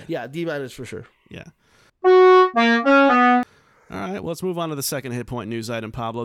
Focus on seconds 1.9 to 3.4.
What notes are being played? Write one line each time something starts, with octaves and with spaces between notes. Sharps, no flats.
F#4
A#3
C#4
B3